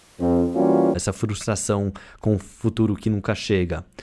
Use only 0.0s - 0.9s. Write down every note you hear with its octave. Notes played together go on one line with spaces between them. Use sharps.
F2 C4
E3 G3 A#3 C#4 F4 F#4